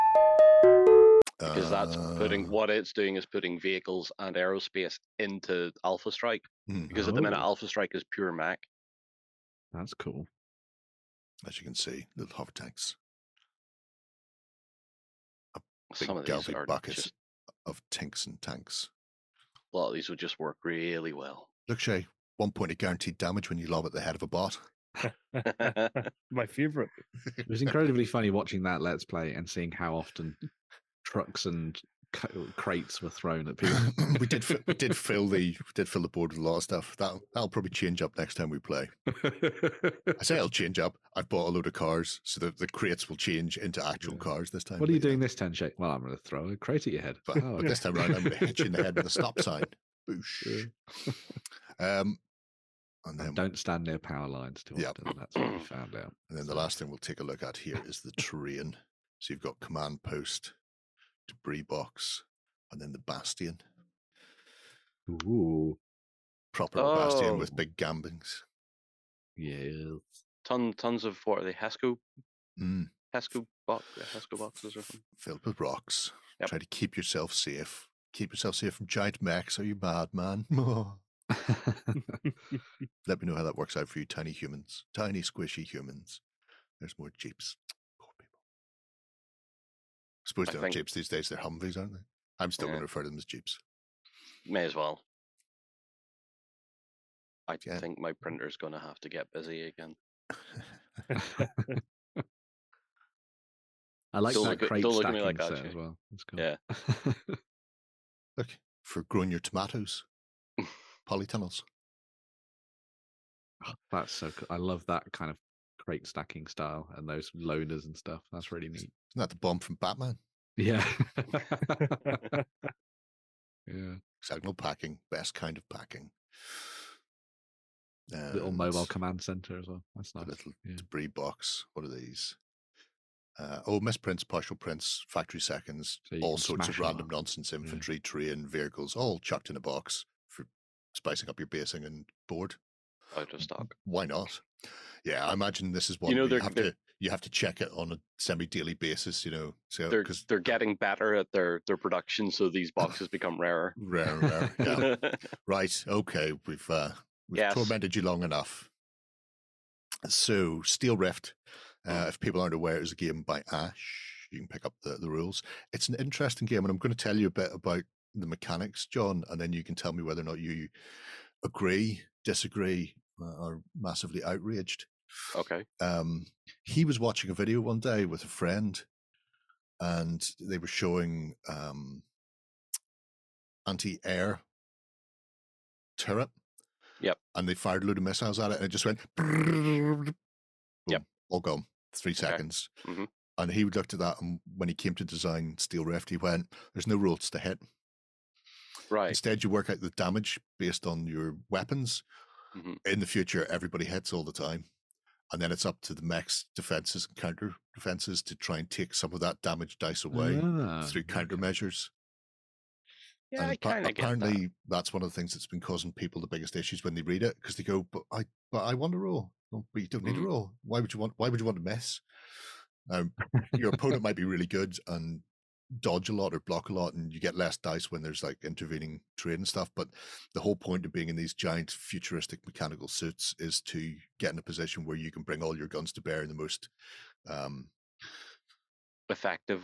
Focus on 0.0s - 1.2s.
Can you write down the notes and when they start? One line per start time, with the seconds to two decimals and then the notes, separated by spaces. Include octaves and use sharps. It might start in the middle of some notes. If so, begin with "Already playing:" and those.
Already playing: A5
0.15 D#5
0.39 D#5
0.63 F#4
0.87 A4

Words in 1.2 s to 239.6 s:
because that's putting Uh, what it's doing is putting vehicles and aerospace into Alpha Strike. Because at the minute, Oh. Alpha Strike is pure mech. That's cool. As you can see, little hover tanks. Big Some of these are buckets just of tinks and tanks. a lot of these would just work really well. Look, Shay, one point of guaranteed damage when you lob at the head of a bot. My favorite. It was incredibly funny watching that Let's Play and seeing how often trucks and c- crates were thrown at people. we did we did fill the we did fill the board with a lot of stuff. That that'll probably change up next time we play. I say it'll change up. I've bought a load of cars, so that the crates will change into actual Yeah. cars this time. what are you doing this time, Shake? Well, I'm going to throw a crate at your head. But, Oh, but this time around, I'm going to hit you in the head with a stop sign. Boosh. Um, and then And don't stand near power lines too Yeah. often. That's what we found out. And then the last thing we'll take a look at here is the terrain. So you've got command post, debris box, and then the bastion. Ooh, Proper bastion with Oh. big gabions. Yeah. ton tons of what are they Hesco Mm, Hesco box Hesco boxes or something. filled with rocks. Yep. Try to keep yourself safe. Keep yourself safe from giant mechs. Are you mad, man? Let me know how that works out for you, tiny humans, tiny squishy humans. There's more jeeps. Poor people. I suppose I they're not think- jeeps these days. They're Humvees, aren't they? I'm still Yeah. going to refer to them as jeeps. May as well. I Yeah. think my printer's going to have to get busy again. I like Don't that look crate don't look at stacking me like that, set Jay. as well. That's cool. Yeah. Look, for growing your tomatoes, polytunnels. That's so cool. I love that kind of crate stacking style and those loaners and stuff. That's really neat. Isn't that the bomb from Batman? Yeah. yeah. Signal packing, best kind of packing. Little mobile command center as well. That's nice. little Yeah. debris box. What are these? Uh, oh, misprints, partial prints, factory seconds, so all sorts of random up. nonsense, infantry, terrain, vehicles, all chucked in a box for spicing up your basing and board. Out of stock. Why not? Yeah, I imagine this is one You know, you they're- have to you have to check it on a semi-daily basis. You know, so They're because they're getting better at their their production, so these boxes become rarer. rare, rare. Yeah. Right. Okay. We've uh, we've Yes. tormented you long enough. So, Steel Rift, uh, Hmm. if people aren't aware, is a game by Ash. You can pick up the, the rules. It's an interesting game, and I'm going to tell you a bit about the mechanics, John, and then you can tell me whether or not you agree, disagree, uh, or massively outraged. okay. Um, he was watching a video one day with a friend, and they were showing um, anti-air turret. Yep. And they fired a load of missiles at it, and it just went. Boom, Yep. All gone. Three seconds. Mhm. And he looked at that, and when he came to design Steel Rift, he went, "There's no rules to hit. Right. Instead, you work out the damage based on your weapons. Mhm. In the future, everybody hits all the time. And then it's up to the mech's defenses and counter defenses to try and take some of that damage dice away Ah, through countermeasures. Yeah, and I appa- kind of get that. apparently that's one of the things that's been causing people the biggest issues when they read it because they go, "But I, but I want to roll." No, but you don't need to Mhm. roll. Why would you want? Why would you want to miss? Um, your opponent might be really good and dodge a lot or block a lot, and you get less dice when there's like intervening terrain and stuff. But the whole point of being in these giant futuristic mechanical suits is to get in a position where you can bring all your guns to bear in the most um, Effective.